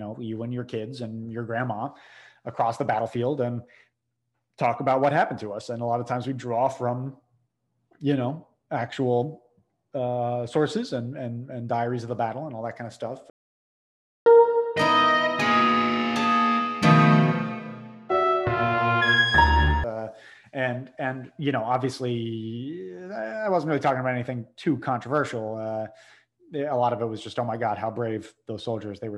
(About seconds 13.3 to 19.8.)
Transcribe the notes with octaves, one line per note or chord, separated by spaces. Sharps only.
A#4
B3 D#4 E4 D#5
A#3 G#4 G#5
G#4 A5
B2 D#3 F3 A3
F#4 D5 E5
A#2 F4
G#6
D2 A#5 A6